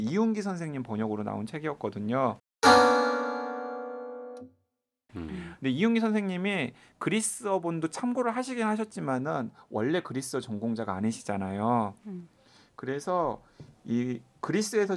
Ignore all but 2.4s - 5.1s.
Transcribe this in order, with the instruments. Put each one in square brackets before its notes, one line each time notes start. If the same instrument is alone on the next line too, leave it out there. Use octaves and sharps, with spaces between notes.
[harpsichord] A#3 B3 C#4 D4 A#4